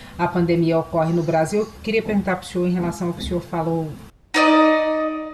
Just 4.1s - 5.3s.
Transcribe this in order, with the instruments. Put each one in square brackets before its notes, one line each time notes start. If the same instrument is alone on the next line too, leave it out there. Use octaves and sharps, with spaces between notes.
[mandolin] D#4 D5 D#5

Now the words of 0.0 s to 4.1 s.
a pandemia ocorre no Brasil. Eu queria perguntar para o senhor em relação ao que o senhor falou